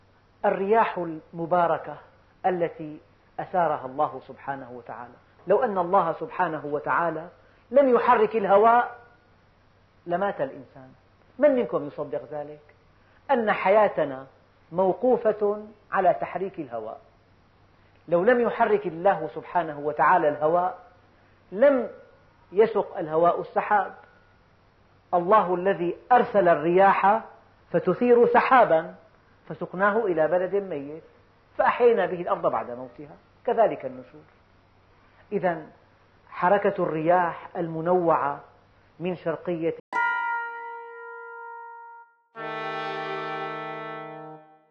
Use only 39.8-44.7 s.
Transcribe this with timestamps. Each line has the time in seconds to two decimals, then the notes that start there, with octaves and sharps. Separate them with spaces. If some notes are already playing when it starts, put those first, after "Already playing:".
39.93 A#4 B5
42.37 D#3 A3 G4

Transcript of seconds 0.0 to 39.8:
الرياح المباركة التي أثارها الله سبحانه وتعالى. لو أن الله سبحانه وتعالى لم يحرك الهواء لمات الإنسان. من منكم يصدق ذلك؟ أن حياتنا موقوفة على تحريك الهواء. لو لم يحرك الله سبحانه وتعالى الهواء لم يسق الهواء السحاب. الله الذي أرسل الرياح فتثير سحابا فسقناه إلى بلد ميت. فأحيينا به الأرض بعد موتها. كذلك النشور. إذا حركة الرياح المنوعة من شرقية